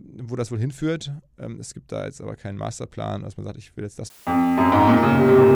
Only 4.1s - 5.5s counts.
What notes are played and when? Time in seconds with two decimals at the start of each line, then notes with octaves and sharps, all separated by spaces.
4.27 F2
4.58 F#2
4.72 G#2
4.87 A#2
5.03 C#3
5.17 C3
5.28 C3
5.39 A#2